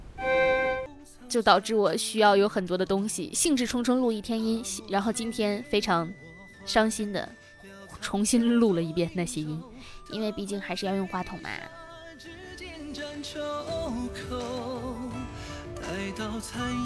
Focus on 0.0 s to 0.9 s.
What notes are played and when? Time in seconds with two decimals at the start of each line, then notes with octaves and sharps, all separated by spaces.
0.21 C5 G5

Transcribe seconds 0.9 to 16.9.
就导致我需要有很多的东西，兴致冲冲录一天音，然后今天非常伤心的重新录了一遍那些音，因为毕竟还是要用话筒嘛。